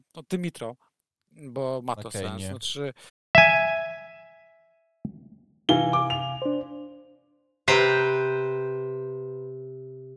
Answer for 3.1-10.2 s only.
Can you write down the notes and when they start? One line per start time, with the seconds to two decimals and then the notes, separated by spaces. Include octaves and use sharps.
3.35 E5 G#5
5.69 C3 E3 F5 G#5 G7
5.93 D6
6.10 F7
6.42 D4 C5
7.67 C3 B4 C5 G5 A#5